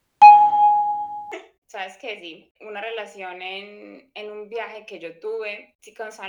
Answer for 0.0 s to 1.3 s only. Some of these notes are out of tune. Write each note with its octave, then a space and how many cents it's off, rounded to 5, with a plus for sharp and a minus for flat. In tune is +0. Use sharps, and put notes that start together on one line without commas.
G#5 +0